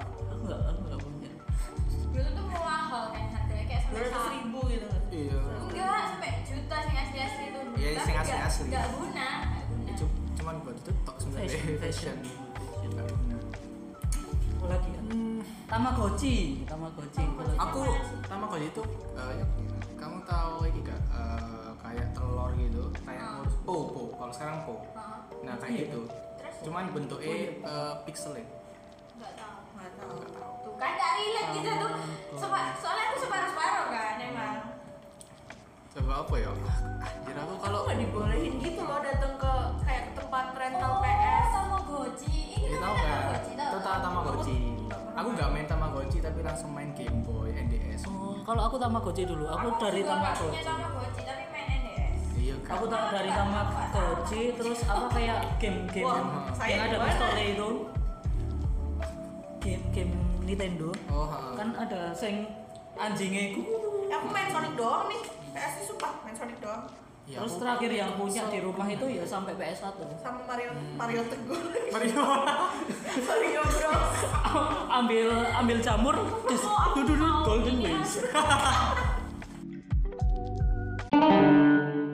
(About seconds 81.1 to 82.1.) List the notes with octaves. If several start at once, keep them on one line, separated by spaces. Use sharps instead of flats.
D4
D#4
G3
D3